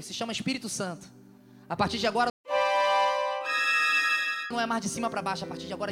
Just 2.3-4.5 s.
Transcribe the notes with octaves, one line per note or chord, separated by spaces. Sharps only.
C5 D5 G5 B5
D#6 E6 G#6 A#6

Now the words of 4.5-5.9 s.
não é mais de cima para baixo, a partir de agora